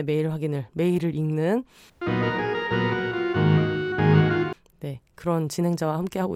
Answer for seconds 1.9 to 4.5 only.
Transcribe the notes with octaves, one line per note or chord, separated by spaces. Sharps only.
F4
A#2 F#3 B3 D#4
A#4
G#4
A#4
A#2 F#3 B3 A#4
F#4
F4
G#2 D#3 A#3 F#4
G#2 D#3 A#3 G#4
F#4
F4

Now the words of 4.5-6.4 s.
네, 그런 진행자와 함께 하고